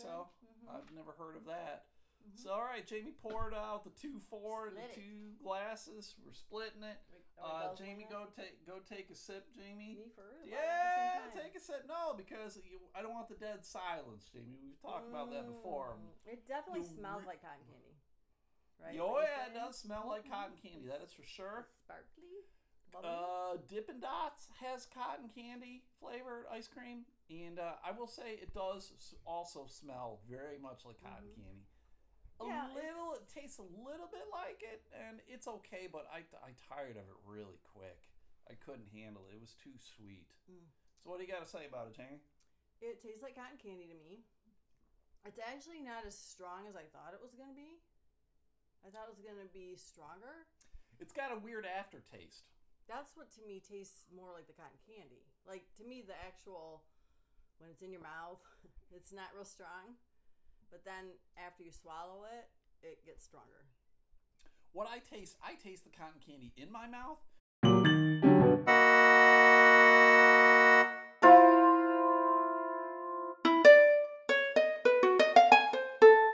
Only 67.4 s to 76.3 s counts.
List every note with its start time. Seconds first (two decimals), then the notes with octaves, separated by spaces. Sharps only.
67.63 A#2 F#3 G3 D6 F#7
67.84 D#3 A6 F#7
68.22 D3 F#3 C#4 G4
68.39 G2 B2 B3
68.67 A#3 F#4 D#5 F#5 B5 E6
71.22 E4 F4 C5 A#5
73.45 E4
73.65 D5
74.29 C#5
74.56 D#5
74.85 B4
75.03 F#4
75.19 D#5
75.36 F5
75.52 G#5
75.73 C5
76.02 A4